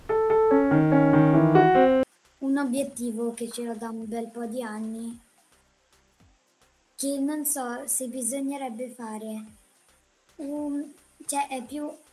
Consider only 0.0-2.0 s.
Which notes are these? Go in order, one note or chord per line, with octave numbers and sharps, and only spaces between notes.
A4
A4
C#4
D#3
C#4
D#3
E3
F#4
C4